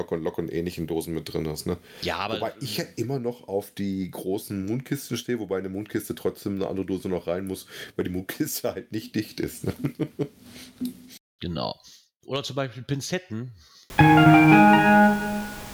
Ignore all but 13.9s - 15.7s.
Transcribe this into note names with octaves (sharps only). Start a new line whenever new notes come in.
D#3 G#5
F5
D#3
G5
G#3 G#5
A#5
G#3 G#5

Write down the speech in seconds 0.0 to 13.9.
Lock und Lock und ähnlichen Dosen mit drin hast. Ne? Ja, aber Wobei ich ja immer noch auf die großen Mundkisten stehe, wobei eine Mundkiste trotzdem eine andere Dose noch rein muss, weil die Mundkiste halt nicht dicht ist. Ne? genau. Oder zum Beispiel Pinzetten.